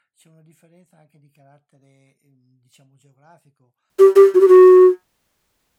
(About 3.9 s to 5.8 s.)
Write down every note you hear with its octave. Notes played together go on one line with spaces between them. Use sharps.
G4
G4
F#4
G4
F#4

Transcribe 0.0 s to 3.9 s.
c'è una differenza anche di carattere ehm, diciamo geografico,